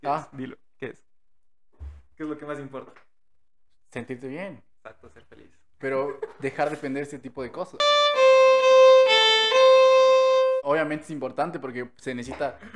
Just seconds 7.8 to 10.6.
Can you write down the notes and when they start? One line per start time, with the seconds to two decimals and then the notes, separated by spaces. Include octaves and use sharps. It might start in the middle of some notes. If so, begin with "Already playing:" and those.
Already playing: D5
8.16 C5
8.61 C5
9.07 A4
9.53 C5